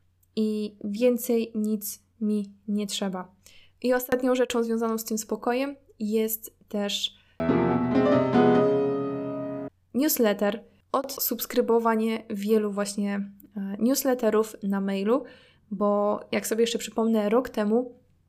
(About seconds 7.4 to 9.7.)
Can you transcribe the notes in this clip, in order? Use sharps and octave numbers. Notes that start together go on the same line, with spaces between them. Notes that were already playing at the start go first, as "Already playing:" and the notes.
Already playing: E2 E5
C3 F3 A#3
B2
G#3 C4
D5
C3 D#5
F3 G#3 B3
C#3 D#5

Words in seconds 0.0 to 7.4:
i więcej nic mi nie trzeba. I ostatnią rzeczą związaną z tym spokojem jest też